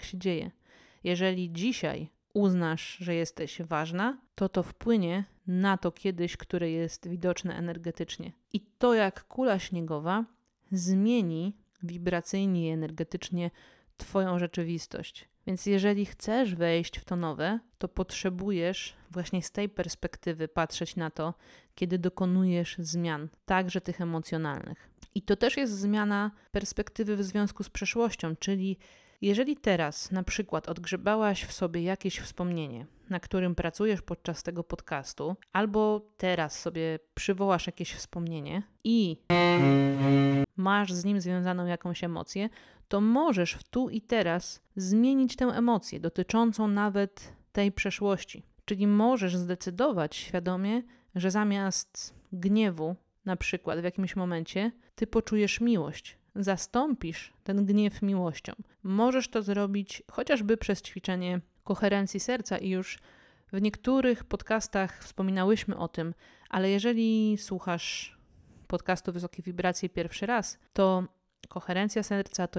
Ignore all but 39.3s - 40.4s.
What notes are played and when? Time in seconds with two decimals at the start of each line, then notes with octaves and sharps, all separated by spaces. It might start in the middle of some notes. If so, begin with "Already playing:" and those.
Already playing: F3
39.60 C#3
39.97 C#3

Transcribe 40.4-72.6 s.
masz z nim związaną jakąś emocję, to możesz w tu i teraz zmienić tę emocję dotyczącą nawet tej przeszłości. Czyli możesz zdecydować świadomie, że zamiast gniewu, na przykład w jakimś momencie, ty poczujesz miłość, zastąpisz ten gniew miłością. Możesz to zrobić chociażby przez ćwiczenie koherencji serca i już w niektórych podcastach wspominałyśmy o tym, ale jeżeli słuchasz podcastu Wysokie Wibracje pierwszy raz, to koherencja serca to